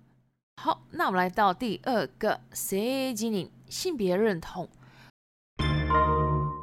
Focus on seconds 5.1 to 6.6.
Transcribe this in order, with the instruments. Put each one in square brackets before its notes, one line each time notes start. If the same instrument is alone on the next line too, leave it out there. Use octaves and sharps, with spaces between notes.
[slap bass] D2 D3 D#3 [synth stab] C6 A6
[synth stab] A#4 D#5 [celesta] C6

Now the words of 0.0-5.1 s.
好，那我们来到第二个 s e x i n 性别认同。